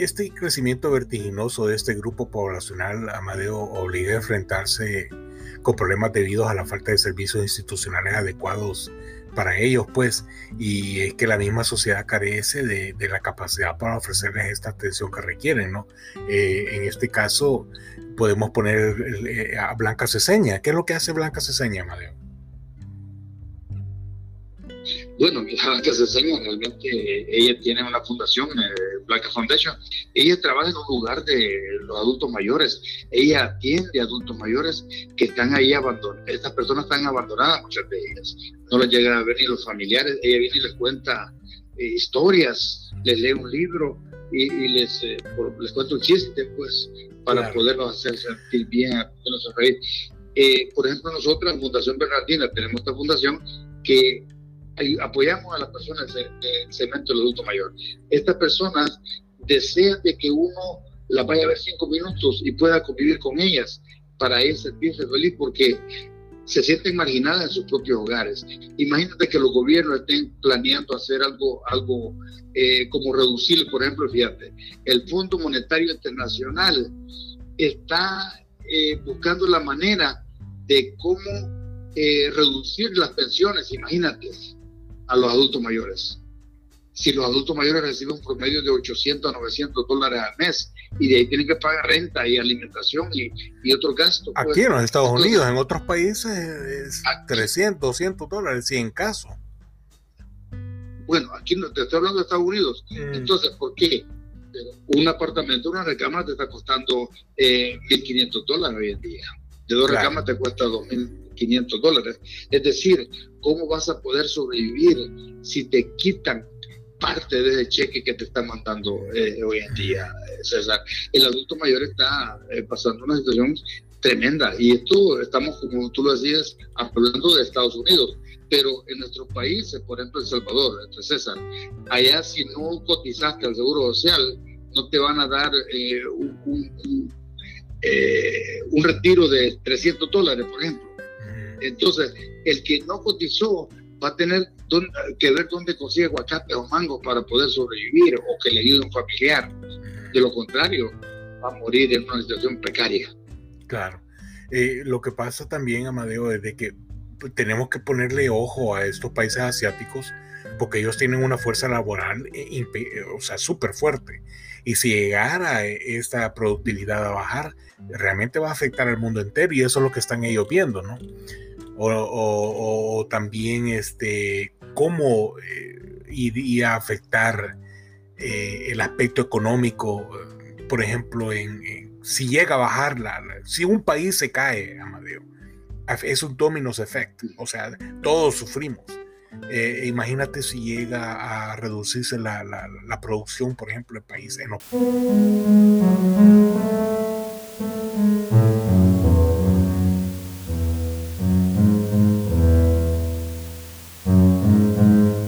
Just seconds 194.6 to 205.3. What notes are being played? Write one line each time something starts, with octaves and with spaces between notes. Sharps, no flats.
B3
G#3
G#3
F#3
G#3
A3
A3
G#3
A2
F#2
E2
F#2
E2
F#2
G#2
G#2
E2
F#2
G#2
G#2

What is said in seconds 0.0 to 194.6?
este crecimiento vertiginoso de este grupo poblacional, Amadeo, obliga a enfrentarse con problemas debidos a la falta de servicios institucionales adecuados para ellos, pues, y es que la misma sociedad carece de, la capacidad para ofrecerles esta atención que requieren, ¿no? Eh, en este caso, podemos poner eh, a Blanca Ceseña. ¿Qué es lo que hace Blanca Ceseña, Amadeo? Bueno, mira, que se enseña, realmente ella tiene una fundación, eh, Blanca Foundation, ella trabaja en un lugar de los adultos mayores, ella atiende a adultos mayores que están ahí abandonados, estas personas están abandonadas, muchas de ellas, no les llegan a ver ni los familiares, ella viene y les cuenta eh, historias, les lee un libro y, les, eh, les cuenta un chiste, pues, para poderlos hacer sentir bien, poderlos reír. por ejemplo, nosotros en Fundación Bernardina tenemos esta fundación que apoyamos a las personas del segmento del adulto mayor. Estas personas desean de que uno las vaya a ver cinco minutos y pueda convivir con ellas para ellos sentirse feliz porque se sienten marginadas en sus propios hogares. Imagínate que los gobiernos estén planeando hacer algo, algo eh, como reducir, por ejemplo, fíjate, el Fondo Monetario Internacional está eh, buscando la manera de cómo eh, reducir las pensiones, imagínate, a los adultos mayores. Si los adultos mayores reciben un promedio de 800 a 900 dólares al mes y de ahí tienen que pagar renta y alimentación y, y otros gastos. Pues. Aquí en los Estados Unidos, en otros países es 300, 200 dólares, si en caso. Bueno, aquí no te estoy hablando de Estados Unidos. Mm. Entonces, ¿por qué? Un apartamento, una recámara te está costando eh, 1.500 dólares hoy en día. De dos recámaras te cuesta 2.500 dólares. Es decir, ¿cómo vas a poder sobrevivir si te quitan parte de ese cheque que te está mandando eh, hoy en día, César? El adulto mayor está eh, pasando una situación tremenda y esto estamos, como tú lo decías, hablando de Estados Unidos pero en nuestros países, por ejemplo El Salvador, entre César, allá si no cotizaste al Seguro Social, no te van a dar eh, un, eh, un, retiro de 300 dólares, por ejemplo. Entonces, el que no cotizó va a tener que ver dónde consigue aguacate o mango para poder sobrevivir o que le ayude un familiar. De lo contrario, va a morir en una situación precaria. Claro. Eh, lo que pasa también, Amadeo, es de que tenemos que ponerle ojo a estos países asiáticos porque ellos tienen una fuerza laboral eh, o sea, súper fuerte. Y si llegara esta productividad a bajar, realmente va a afectar al mundo entero y eso es lo que están ellos viendo, ¿no? O, también este, cómo eh, iría a afectar eh, el aspecto económico, por ejemplo, en, si llega a bajar, la, si un país se cae, Amadeo, es un dominos effect, o sea, todos sufrimos. Eh, imagínate si llega a reducirse la, la, producción, por ejemplo, en, país, en los